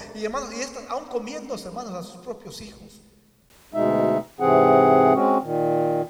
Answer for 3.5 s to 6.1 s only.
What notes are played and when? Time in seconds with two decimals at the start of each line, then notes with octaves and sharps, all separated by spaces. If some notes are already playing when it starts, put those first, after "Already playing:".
3.74 D2 B2 G#3 D#4 E5
4.40 G#2 C3 E3 C4 G#4 F#5
5.15 G#3 C4 C#4 F#4
5.42 A#2 D#3